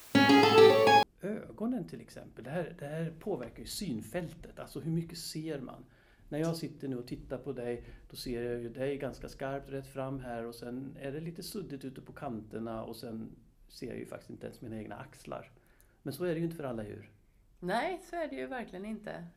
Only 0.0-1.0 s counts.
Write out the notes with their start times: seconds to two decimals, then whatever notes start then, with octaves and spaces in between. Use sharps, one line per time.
0.15 C#4
0.29 G#4
0.43 A4
0.58 G4
0.70 C#5
0.87 G#5